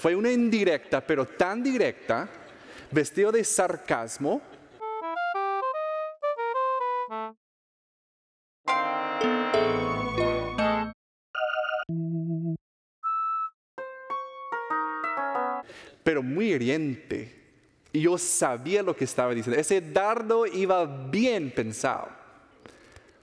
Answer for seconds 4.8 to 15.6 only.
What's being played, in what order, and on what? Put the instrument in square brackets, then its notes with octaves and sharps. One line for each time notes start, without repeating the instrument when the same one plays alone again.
[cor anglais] A4
E4
F5
G4
C5
D#5
D5
A#4
C5
B4
A3
[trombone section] D3 D#3 C4 [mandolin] F5 G5 C6
[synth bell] B3 A4
[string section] A1 B3 C#6 [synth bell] G#4 A4 E5
[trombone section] G2 [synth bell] F4 D#5
[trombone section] G#3 [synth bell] A3 D#5 C#7 [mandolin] A4
[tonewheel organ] D#5 F#5 F6
E3
[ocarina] E6
[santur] C5
C#6
A#4
D#4
E5
C#4
B3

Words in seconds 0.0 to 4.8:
Fue una indirecta, pero tan directa, vestido de sarcasmo,